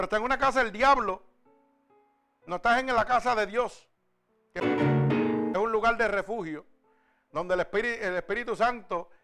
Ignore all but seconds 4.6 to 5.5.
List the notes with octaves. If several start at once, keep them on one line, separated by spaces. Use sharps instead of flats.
A#2 D4 F#4 A4 B4
C#3 A3 D4 F#4 A#4
A#3 D#4 G#4 A4